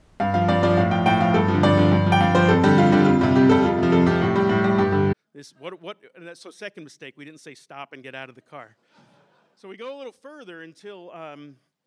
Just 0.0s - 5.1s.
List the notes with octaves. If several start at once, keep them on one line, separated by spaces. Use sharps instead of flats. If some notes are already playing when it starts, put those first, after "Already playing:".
G2 F5
F3 F5
G2 D5
F3 D5
A2 F5
F3 G5
A2 G5
F3 F5
G2 A4
F3
D3
G2 D5
D3 F3
G2
F3
G5
G2 F5
F3 C5
F2 A4
D3 G3 G4
F2 F4
D3 G3
F2 F4
C3 G3
F2 G4
C3 G3 A4
F2 F4
C3 F3
F2 A4
C3 F3 G4
A2
G3
A2
G3
G2 G4
D3 G3